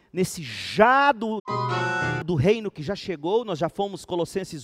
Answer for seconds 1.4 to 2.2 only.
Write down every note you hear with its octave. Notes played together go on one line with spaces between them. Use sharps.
B2 G#3 G4 B4 B5 C6 D#6
F3 F#3 F#4 D5 E6
E2 B2 D#3 G#4 D5 F5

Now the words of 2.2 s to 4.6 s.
do reino que já chegou, nós já fomos, Colossenses